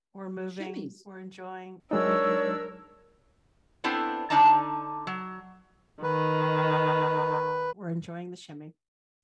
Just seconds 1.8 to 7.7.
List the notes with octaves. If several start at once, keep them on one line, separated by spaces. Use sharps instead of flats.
F#3 G#3 D4 D#4 A#4 C#5 E6
B3 C4 D4 E4 A4 C5
D3 D4 D#4 D5 A5 A#5
F#3
D#3 B4